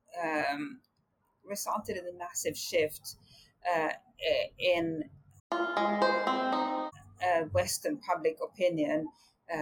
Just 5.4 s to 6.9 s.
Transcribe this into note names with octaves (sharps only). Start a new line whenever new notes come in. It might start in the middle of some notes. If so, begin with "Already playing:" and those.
F4
G#3
C5
C4
D#4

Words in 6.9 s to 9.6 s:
uh, Western public opinion